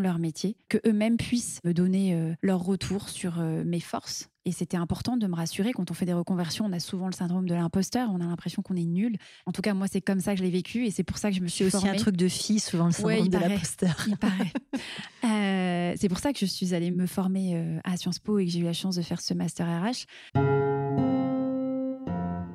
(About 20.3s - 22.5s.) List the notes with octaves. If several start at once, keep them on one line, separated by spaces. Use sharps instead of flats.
C#3
C4
F2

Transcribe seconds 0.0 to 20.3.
leur métier, que eux-mêmes puissent me donner euh, leur retour sur euh, mes forces. Et c'était important de me rassurer. Quand on fait des reconversions, on a souvent le syndrome de l'imposteur. On a l'impression qu'on est nul. En tout cas, moi, c'est comme ça que je l'ai vécu et c'est pour ça que je me suis aussi un truc de fille, souvent le syndrome de l'imposteur. Il paraît. euh, c'est pour ça que je suis allée me former euh, à Sciences Po et que j'ai eu la chance de faire ce master RH.